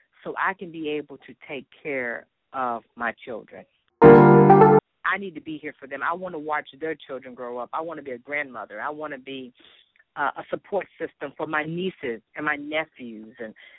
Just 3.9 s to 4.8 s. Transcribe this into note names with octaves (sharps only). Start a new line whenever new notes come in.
D3 G3 A#3 D4 F4 A#4
G4
A4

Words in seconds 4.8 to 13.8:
I need to be here for them. I want to watch their children grow up. I want to be a grandmother. I want to be uh, a support system for my nieces and my nephews and